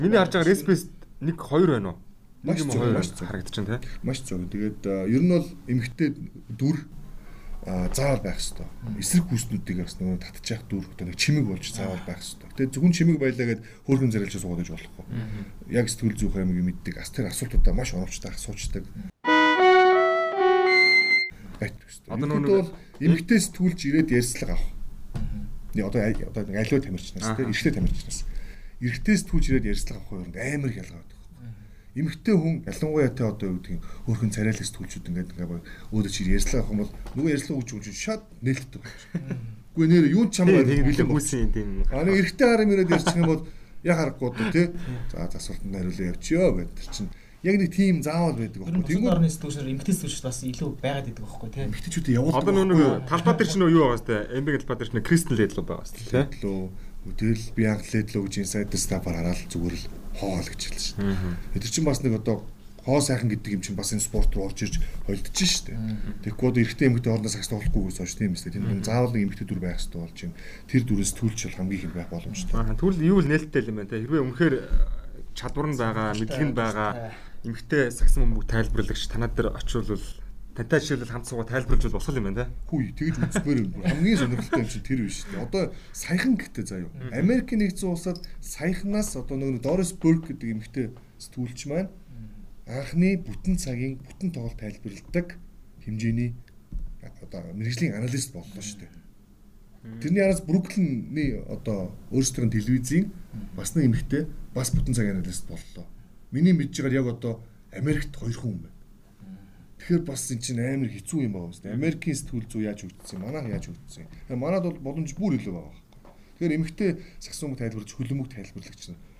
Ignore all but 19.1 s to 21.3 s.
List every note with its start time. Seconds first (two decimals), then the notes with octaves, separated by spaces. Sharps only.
19.26 D#4 B4
19.58 F#4 F#5
19.95 E5
20.35 F#4 G4
20.69 C7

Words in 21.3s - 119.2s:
байдаг хэрэгтэй. Одоо нөгөө бол эмэгтэй сэтгүүлж ирээд ярьслага авах. Нэг одоо одоо нэг аливаа тамирчнаас тийм эрэгтэй тамирчнаас эрэгтэй сэтгүүлж ирээд ярьслага авах хоёр амар их ялгаа байдаг эмэгтэй хүн ялангуяа тэ одоо юу гэдэг хөөрхөн царайлаг сэтгүүлчүүд ингээд ингээд өөдөө чи ярьслага авах юм бол нөгөө ярьслага өгч өгч шат нээлттэй байна. Үгүй нэр юу ч чамаа бэлэн хүүсийн тийм. А нэг эрэгтэй харам ирээд ярьчих юм бол яг харахгүй доо тий. За засвартанд хариулаа явчихё гэдэг чинь яг нэг тийм заавал байдаг байхгүй. Тэнгүүд орны сэтгүүлчээр эмгтээс сэтгүүлч бас илүү байгаад идэг байхгүй тий. Эмгтээчүүдээ явуулдаг. Одоо нөгөө талбай дээр чинь юу байгаа сте? Эмбэг талбай дээр чинь Кристен Ледло байгаа сте тий. Тэгэл би анх Ледло гэж инсайдер стафаар хараад зүгээр л хоол гэж хэлсэн шүү. Тэр чинь бас нэг одоо хоо сайхан гэдэг юм чинь бас энэ спорт руу орж ирж холдож штэ. Тэгэхгүй одоо эрэгтэй эмэгтэй хоорондоо сакс тоглохгүйгээс хойш тийм үстэй. Тэр заавал нэг эмэгтэй дүр байх хэрэгтэй болж юм. Тэр дүрээс төлж бол хамгийн их байх боломжтой. Тэгвэл юу л нээлттэй юм байна те. Хэрвээ үнэхээр э, чадвар нь байгаа, мэдлэг нь байгаа эмэгтэй сакс мөмбөг тайлбарлагч танад дээр очивол тантай жишээлбэл хамт суугаа тайлбарлаж болох юм байна те. Хүй тэгж үзмээр юм. Хамгийн сонирхолтой юм чинь тэр биш үү. Одоо саяхан гэхдээ заа юу. Америкийн нэгдсэн улсад саяханаас одоо нэг Doris Burke гэдэг эмэгтэй сэтгүүлч маань анхны бүтэн цагийн бүтэн тоглолт тайлбарладаг хэмжээний одоо мэрэгжлийн аналист боллоо шүү дээ. Тэрний араас Бруклинний одоо өөрсдийн телевизийн бас нэг эмэгтэй бас бүтэн цагийн аналист боллоо. Миний мэдж байгаар яг одоо Америкт хоёр хүн байна. Тэгэхээр бас энэ чинь амар хэцүү юм байна шүү дээ. Америкийн сэтгүүл зүй яаж өгдсөн, манайх яаж өгдсөн. Тэгэхээр манад бол боломж бүр илүү байгаа. Тэгэхээр эмэгтэй саксоон тайлбарч хөлөмөг тайлбарлагч нь